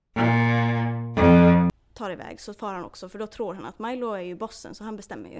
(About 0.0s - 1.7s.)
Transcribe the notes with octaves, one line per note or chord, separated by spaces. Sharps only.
A#2
F2